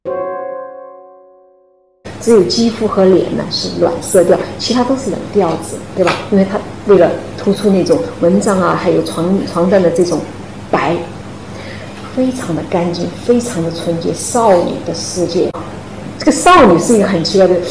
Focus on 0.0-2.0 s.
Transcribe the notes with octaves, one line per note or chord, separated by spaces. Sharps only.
F#4 C5 C#5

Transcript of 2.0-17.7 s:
只有肌肤和脸呢是暖色调，其他都是冷调子，对吧？因为它为了突出那种蚊帐啊，还有床床单的这种白，非常的干净，非常的纯洁，少女的世界。这个少女是一个很奇怪的，